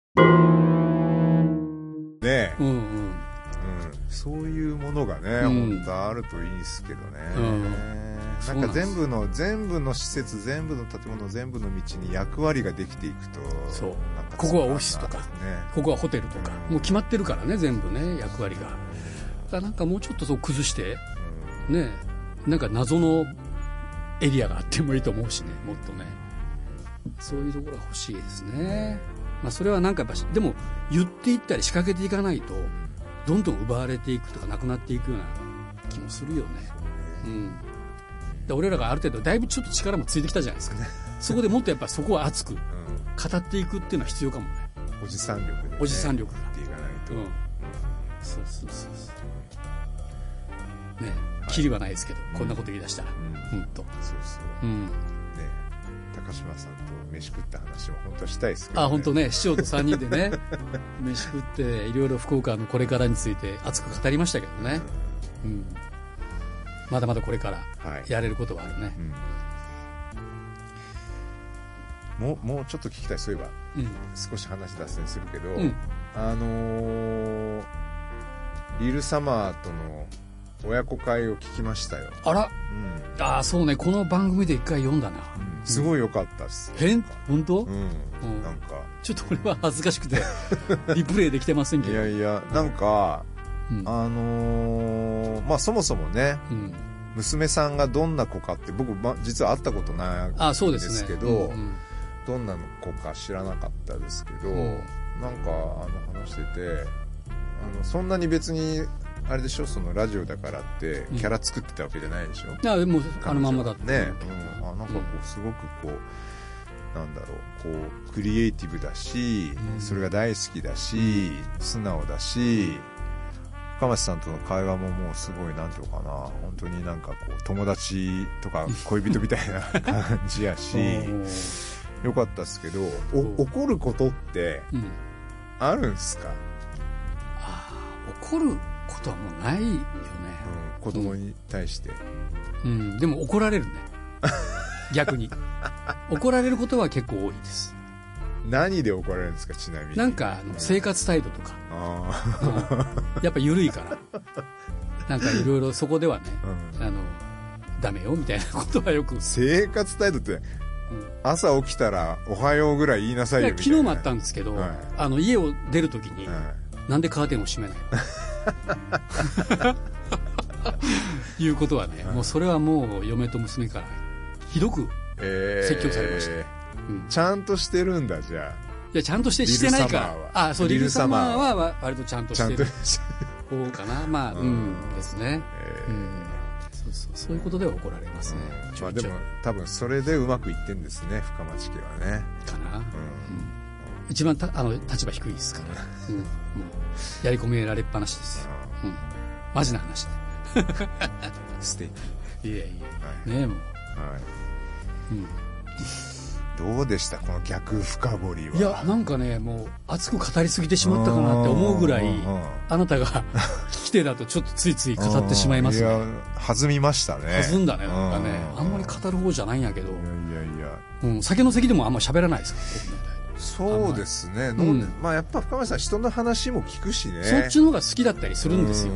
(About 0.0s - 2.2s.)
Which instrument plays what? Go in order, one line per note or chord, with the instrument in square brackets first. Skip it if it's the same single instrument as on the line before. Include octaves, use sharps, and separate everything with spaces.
[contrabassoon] D#2 [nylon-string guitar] D#3 [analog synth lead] E3 [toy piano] F4 F#4 C5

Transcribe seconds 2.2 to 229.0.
ね、うんうん。うん、そういうものがね、うん本当あるといいですけどね。うんなんか全部の、全部の施設、全部の建物、全部の道に役割ができていくと、そうここはオフィスとかね。ここはホテルとか、うんもう決まってるからね、全部ね、役割が。だからなんかもうちょっとそう崩して、うんね、なんか謎のエリアがあってもいいと思うしね、もっとね。そういうところが欲しいですね。まあそれはなんかやっぱし、でも言っていったり仕掛けていかないと、どんどん奪われていくとかなくなっていくような気もするよね。うん。で俺らがある程度、だいぶちょっと力もついてきたじゃないですか。そこでもっとやっぱそこは熱く語っていくっていうのは必要かもね。おじさん力で、ね。おじさん力がっていかないと。うん。そうそうそうそう。ね、キリはないですけど、こんなこと言い出したら。うんほんと。そうそう。うん。ね高島さんと飯食った話も本当はしたいですけど、ね。あ、本当ね、市長と3人でね、飯食って、いろいろ福岡のこれからについて熱く語りましたけどね。うん。まだまだこれからはい。やれることはあるねう。ん。もう、もうちょっと聞きたい。そういえば、うん。少し話脱線するけど、うん。あのー、リルサマーとの親子会を聞きましたよ。あら、うん。ああ、そうね、この番組で一回読んだな。すごい良かったっす。変本当、うん。うんなんか、ちょっと俺は恥ずかしくて、リプレイできてませんけいど。やいや、なんか、うん。あのー、まあそもそもね、うん。娘さんがどんな子かって僕、ま、実は会ったことないあそうんでですけど、どんな子か知らなかったですけど、うんなんかあの話しててあのそんなに別にあれでしょそのラジオだからってうん。キャラ作ってたわけじゃないでしょ、いやもうあのまんまだった。ね、うん、あなんかこうすごくこう、なんだろうこうクリエイティブだし、うん。それが大好きだし、素直だし深町さんとの会話ももうすごいなんていうのかな。本当になんかこう友達とか 恋人みたいな感じやしよかったですけどお怒ることってうん。あるんすか、ああ怒ることはもうないよね。うん、子供に対して、うん。でも怒られるね。逆に。怒られることは結構多いです。何で怒られるんですかちなみに。なんかあの生活態度とか。あやっぱ緩いから。なんかいろいろそこではねー、うん。あのダメよみたいなことはよく。生活態度って朝起きたら「おはよう」ぐらい言いなさいいよみたいな。や昨日もあったんですけど、はい。あの家を出るときに、はい。なんでカーテンを閉めないの？いうことはね、もうそれはもう嫁と娘からひどく、えー。説教されました。うん。ちゃんとしてるんだじゃいやちゃんとしてしてないかあそうリルサマーは。わ割とちゃんとしてる。方かな。まあううん。んですね、えー。うん。そうそう。そういうことでは怒られますね、まあでも多分それでうまくいってんですね深町家はね。かな、うん。一番たあの立場低いですから、うん、もうやり込められっぱなしです。よ、うん、マジな話。素敵。でいやいやはい。ねえもう、はい。うん。どうでした？この逆深掘りは。いや、なんかね、もう、熱く語りすぎてしまったかなって思うぐらいあなたが聞き手だとちょっとついつい語ってしまいますね。いや弾みましたね。弾んだね、なんかね。うあんまり語る方じゃないんやけど、いやいやいや。うん、酒の席でもあんま喋らないですから、そうですね、ん飲んでまあやっぱ深町さん人の話も聞くしねにそっちの方が好きだったりするんですよう。